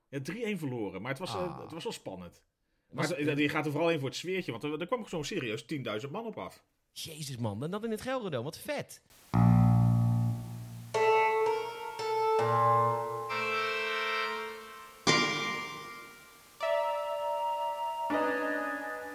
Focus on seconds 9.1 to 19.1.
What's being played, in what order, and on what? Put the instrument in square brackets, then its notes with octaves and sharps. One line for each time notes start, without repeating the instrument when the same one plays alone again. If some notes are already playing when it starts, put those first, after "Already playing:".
[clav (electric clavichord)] A#1
[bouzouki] A3
A#4
A4
A#2
[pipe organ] A3 A#4 C5 C6 D6 E6
[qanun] A#4 C6 D6
[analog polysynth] D5 E5 [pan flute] A#5
[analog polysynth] C#4 [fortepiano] D4 B4 D#5 [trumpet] G#5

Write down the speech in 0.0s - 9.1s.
Ja, 3-1 verloren, maar het was, eh, Ah. het was wel spannend. Maar die gaat er vooral in voor het sfeertje, want er, er kwam zo'n serieus 10.000 man op af. Jezus man, en dat in het Gelredome, wat vet.